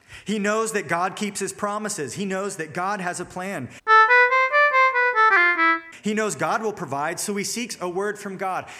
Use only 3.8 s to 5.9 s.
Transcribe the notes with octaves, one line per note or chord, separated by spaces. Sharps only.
A4
B4
C5
D5
C5
B4
A4
G4
F4
E4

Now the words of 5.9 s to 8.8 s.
He knows God will provide, so he seeks a word from God.